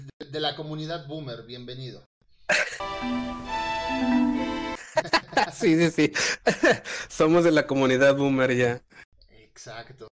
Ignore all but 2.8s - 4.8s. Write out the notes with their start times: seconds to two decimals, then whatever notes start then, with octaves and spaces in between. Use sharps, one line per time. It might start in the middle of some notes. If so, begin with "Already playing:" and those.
Already playing: E4 G4 D5
3.02 B3
3.46 E4 B4 E5 A5
3.89 C4
4.01 B3
4.11 B3 D4
4.33 E4 A4 C5